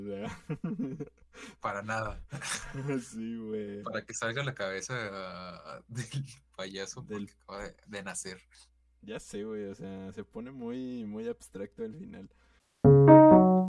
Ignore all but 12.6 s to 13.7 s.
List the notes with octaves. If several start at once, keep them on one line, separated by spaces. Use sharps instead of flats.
C#3
D#4
F#3